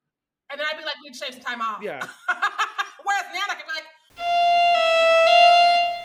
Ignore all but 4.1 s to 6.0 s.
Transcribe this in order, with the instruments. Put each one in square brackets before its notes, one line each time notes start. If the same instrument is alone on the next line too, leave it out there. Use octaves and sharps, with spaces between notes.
[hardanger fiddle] F5
E5
F5